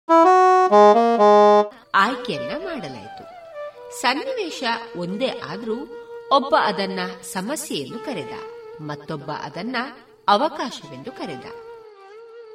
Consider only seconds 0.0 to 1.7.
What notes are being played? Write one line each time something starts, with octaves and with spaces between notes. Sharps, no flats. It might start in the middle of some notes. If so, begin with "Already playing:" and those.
E4
F#4
G#3
A#3
G#3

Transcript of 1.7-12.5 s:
ಆಯ್ಕೆಯನ್ನ ಮಾಡಲಾಯಿತು. ಸನ್ನಿವೇಶ ಒಂದೇ ಆದರೂ ಒಬ್ಬ ಅದನ್ನ ಸಮಸ್ಯೆ ಎಂದು ಕರೆದ, ಮತ್ತೊಬ್ಬ ಅದನ್ನ ಅವಕಾಶವೆಂದು ಕರೆದ.